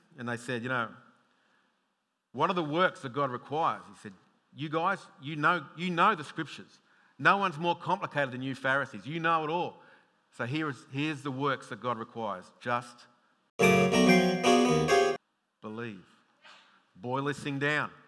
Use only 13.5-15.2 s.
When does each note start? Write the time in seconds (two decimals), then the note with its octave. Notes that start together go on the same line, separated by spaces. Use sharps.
13.60 F#2 A2 C#3 A5 D6 D#6
13.92 B1 A3 D4 A#5
14.06 F3 F#3 G5 C6
14.44 B3 D4 F4 F#4 G#4
14.65 D#2 B3
14.88 F4 G4 G#4 C5 C#5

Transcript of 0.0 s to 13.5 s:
and they said, You know, what are the works that God requires? He said, You guys, you know, you know the scriptures. No one's more complicated than you, Pharisees. You know it all. So here is, here's the works that God requires just